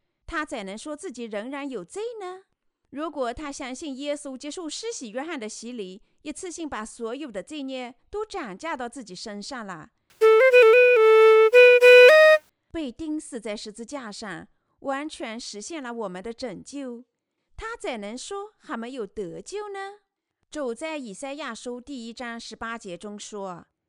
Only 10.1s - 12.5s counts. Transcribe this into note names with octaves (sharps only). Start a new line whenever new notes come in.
A4
C5
B4
A4
B4
A4
B4
B4
D#5